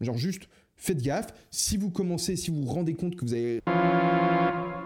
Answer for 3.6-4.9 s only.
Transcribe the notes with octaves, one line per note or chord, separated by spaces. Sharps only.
E3 F3 C#4 F4